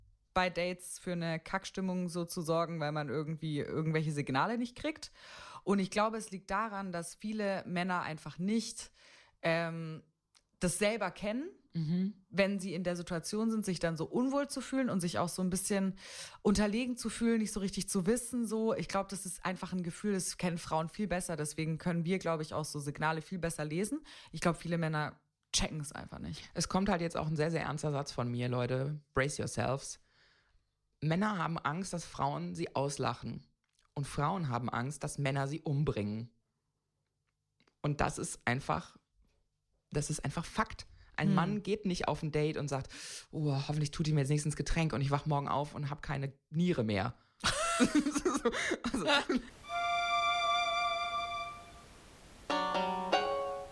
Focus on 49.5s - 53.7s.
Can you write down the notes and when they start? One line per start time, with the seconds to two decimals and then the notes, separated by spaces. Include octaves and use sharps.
49.70 F5 D6
52.50 F#3 D4 C#5
52.74 F#3 G3
53.12 G#4 C#5 F#5 G5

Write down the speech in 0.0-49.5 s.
bei Dates für eine Kackstimmung so zu sorgen, weil man irgendwie irgendwelche Signale nicht kriegt. Und ich glaube, es liegt daran, dass viele Männer einfach nicht ähm, das selber kennen, mhm. wenn sie in der Situation sind, sich dann so unwohl zu fühlen und sich auch so ein bisschen unterlegen zu fühlen, nicht so richtig zu wissen. So, ich glaube, das ist einfach ein Gefühl, das kennen Frauen viel besser. Deswegen können wir, glaube ich, auch so Signale viel besser lesen. Ich glaube, viele Männer checken es einfach nicht. Es kommt halt jetzt auch ein sehr, sehr ernster Satz von mir, Leute. Brace yourselves. Männer haben Angst, dass Frauen sie auslachen. Und Frauen haben Angst, dass Männer sie umbringen. Und das ist einfach, das ist einfach Fakt. Ein hm. Mann geht nicht auf ein Date und sagt, oh, hoffentlich tut ihm jetzt nächstens Getränk und ich wach morgen auf und habe keine Niere mehr. also,